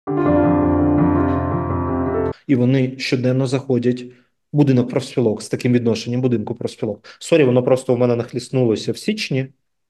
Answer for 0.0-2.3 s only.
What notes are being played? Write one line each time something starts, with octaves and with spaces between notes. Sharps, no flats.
D3 G4
F4
F2 D4
F4
F2
F2
D3
F2
C3 F4
C3
F2
F2
C3
C3
A4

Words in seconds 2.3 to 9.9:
І вони щоденно заходять в будинок профспілок з таким відношенням будинку профспілок. Sorry, воно просто у мене нахліснулося в січні.